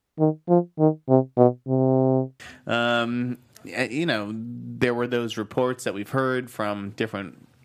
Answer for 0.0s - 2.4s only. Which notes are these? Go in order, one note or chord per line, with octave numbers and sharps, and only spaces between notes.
D#3
F3
D#3
C3
B2
C3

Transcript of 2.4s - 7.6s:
um, you know, there were those reports that we've heard from different